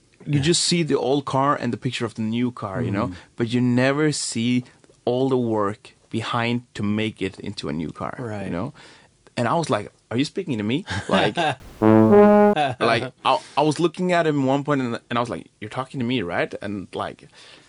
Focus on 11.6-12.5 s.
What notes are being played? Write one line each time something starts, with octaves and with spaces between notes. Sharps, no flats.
A2
G#3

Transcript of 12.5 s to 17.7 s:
like I, I was looking at him one point, and, and I was like, "You're talking to me, right?" And like,